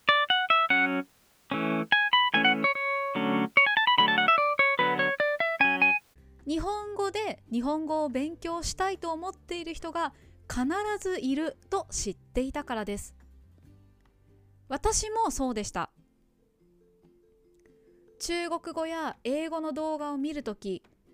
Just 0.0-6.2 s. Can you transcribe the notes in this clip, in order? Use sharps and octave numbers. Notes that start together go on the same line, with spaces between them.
D5
F#5
E5
F#3 C#4 F#5
E3 A3 C#4
G#5
B5
E3 A3 C#4 G#5
F#5
C#5
C#5
D3 F#3 A3 C#4
C#5
G#5
A5
B5
D3 F#3 A3 B5
A5
F#5
E5
D5
C#5
D3 F#3 B3 B4
C#5
D5
E5
F#3 C#4 G#5
G#5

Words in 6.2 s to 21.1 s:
日本語で日本語を勉強したいと思っている人が必ずいると知っていたからです。私もそうでした。中国語や英語の動画を見るとき